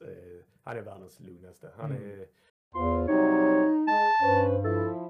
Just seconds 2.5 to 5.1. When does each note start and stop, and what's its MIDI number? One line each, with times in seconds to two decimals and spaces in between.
2.75 3.07 40
2.75 3.03 59
2.75 3.03 65
2.75 3.03 72
2.75 2.97 84
3.08 3.65 48
3.08 3.65 54
3.08 3.65 55
3.08 3.90 63
3.08 3.74 73
3.88 4.08 56
3.88 4.44 81
4.21 4.90 43
4.21 4.55 61
4.21 4.55 71
4.21 4.55 72
4.64 5.04 53
4.64 5.04 64
4.64 4.90 69